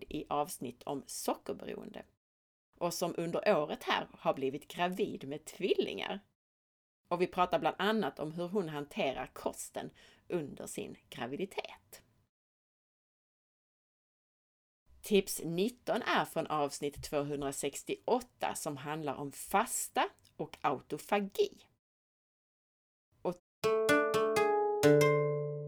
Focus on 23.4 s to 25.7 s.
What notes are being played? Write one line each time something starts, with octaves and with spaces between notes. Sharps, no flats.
A3
D4
A3
G#4
D3
C5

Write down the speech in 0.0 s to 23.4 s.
i avsnitt om sockerberoende och som under året här har blivit gravid med tvillingar. Och vi pratar bland annat om hur hon hanterar kosten under sin graviditet. Tips 19 är från avsnitt 268 som handlar om fasta och autofagi. Och